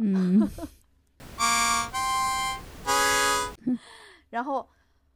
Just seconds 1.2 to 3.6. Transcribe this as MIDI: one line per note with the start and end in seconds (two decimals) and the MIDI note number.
1.40 1.83 58
1.40 1.83 85
1.40 1.83 86
1.94 2.54 79
1.94 2.54 84
2.88 3.46 61
2.88 3.46 68
2.88 3.46 71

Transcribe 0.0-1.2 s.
嗯。